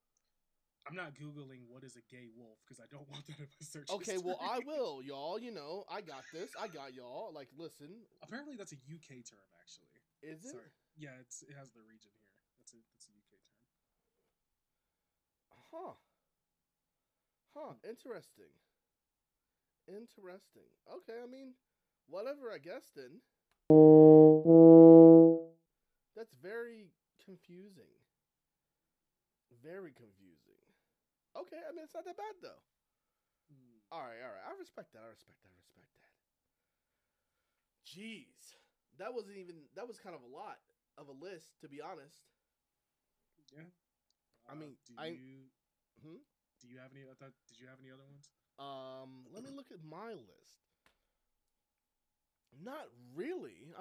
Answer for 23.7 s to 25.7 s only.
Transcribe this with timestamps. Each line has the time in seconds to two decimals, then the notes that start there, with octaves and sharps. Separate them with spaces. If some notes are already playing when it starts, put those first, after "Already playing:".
Already playing: D#3
24.46 E3